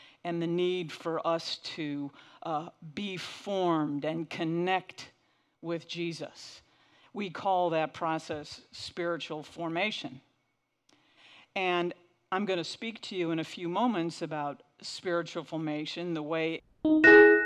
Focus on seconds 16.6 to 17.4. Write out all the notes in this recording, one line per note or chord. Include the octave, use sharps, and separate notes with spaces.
D#4
E4 G#4 F#6 A#6 E7